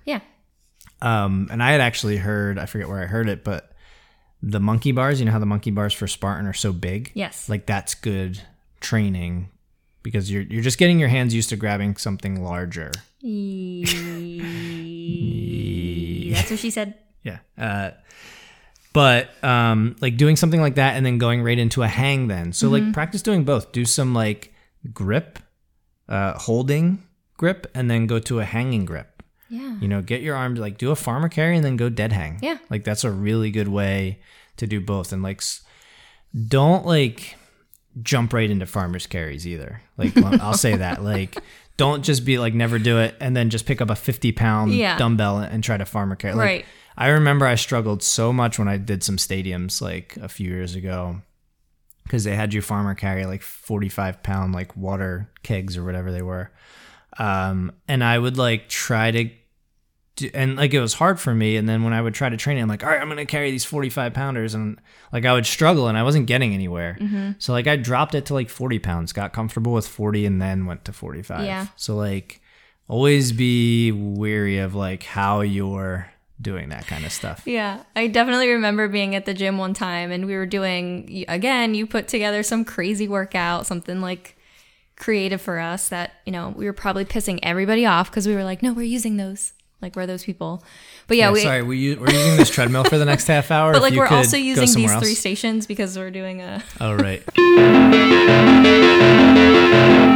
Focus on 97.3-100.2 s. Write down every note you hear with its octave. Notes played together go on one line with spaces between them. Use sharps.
F4
A3
C4
A4
F4
A3
C4
A4
F4
A3
C4
A4
F4
A3
C4